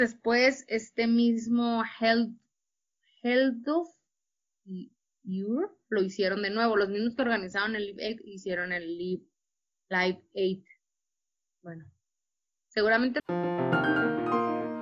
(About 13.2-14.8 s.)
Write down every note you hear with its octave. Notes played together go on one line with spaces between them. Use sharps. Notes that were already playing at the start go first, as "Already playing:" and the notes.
F3
F3
C3
D#2 F6
D#3 G6
F6
A#3
A#2
D#6
A#3 C6
D#4
A#3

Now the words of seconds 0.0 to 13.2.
después, este mismo Held, Helduf y Ure lo hicieron de nuevo. Los mismos que organizaron el Live 8 hicieron el Live, Live 8. Bueno, seguramente